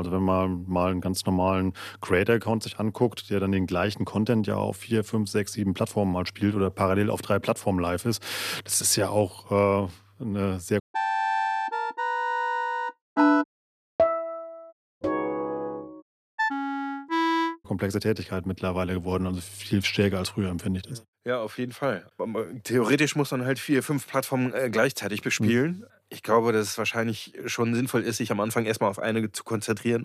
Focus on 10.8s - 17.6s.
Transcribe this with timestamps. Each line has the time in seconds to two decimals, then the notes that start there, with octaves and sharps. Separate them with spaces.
10.95 G5 A5
11.72 A#4 A5
11.98 B4 A#5
13.17 D4 B4 E5 A5
14.00 E5
15.04 C#2 D#4 F#4 G#4 B4 C#5
16.39 A5
16.50 C#4
17.10 E4